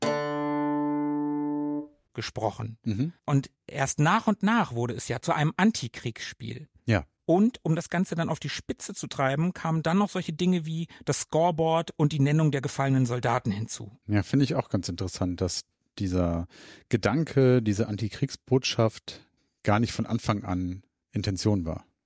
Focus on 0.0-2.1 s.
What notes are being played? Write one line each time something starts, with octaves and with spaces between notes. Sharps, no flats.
D3 D4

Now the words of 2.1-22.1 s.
gesprochen. Und erst nach und nach wurde es ja zu einem Antikriegsspiel. Ja. Und um das Ganze dann auf die Spitze zu treiben, kamen dann noch solche Dinge wie das Scoreboard und die Nennung der gefallenen Soldaten hinzu. Ja, finde ich auch ganz interessant, dass dieser Gedanke, diese Antikriegsbotschaft gar nicht von Anfang an Intention war.